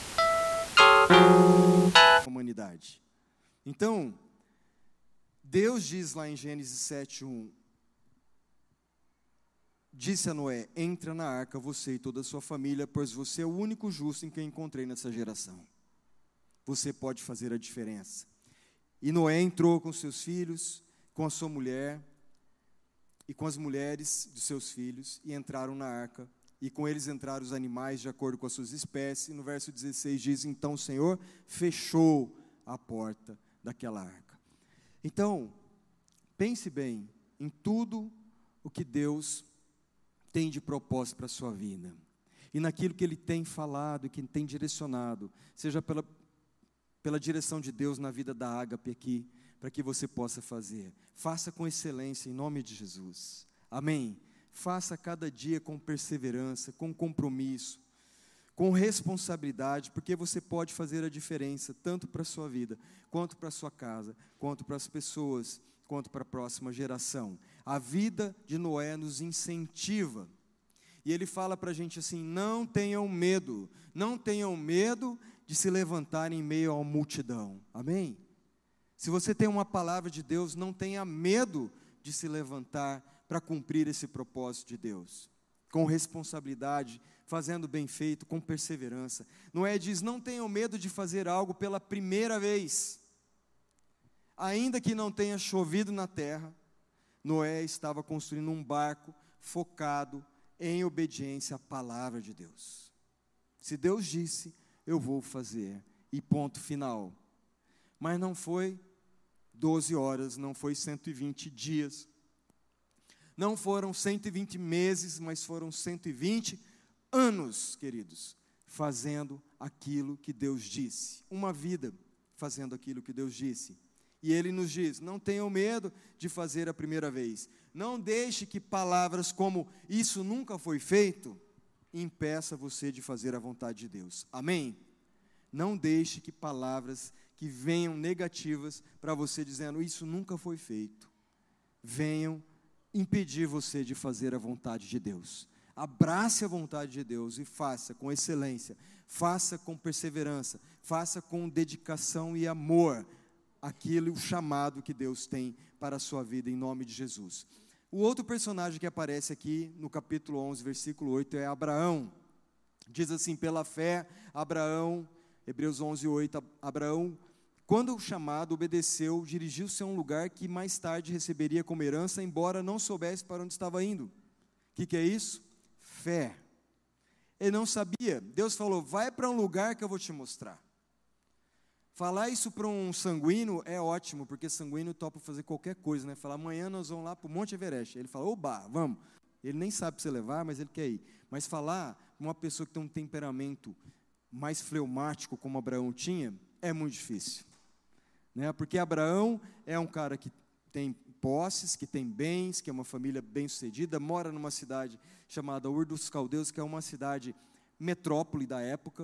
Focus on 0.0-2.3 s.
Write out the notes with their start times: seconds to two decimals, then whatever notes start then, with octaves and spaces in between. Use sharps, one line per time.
0.18 E5
0.77 G4 A4 C#5 C6 D#6 F6
1.10 F3 F#3 F#4 G#4
1.95 B4 E5 G#5 A5 F#6